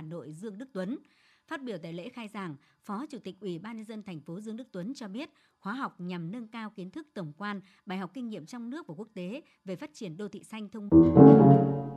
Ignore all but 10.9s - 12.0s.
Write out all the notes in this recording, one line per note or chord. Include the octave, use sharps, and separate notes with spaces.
E2
D3 F#3 A3 C#4
C#3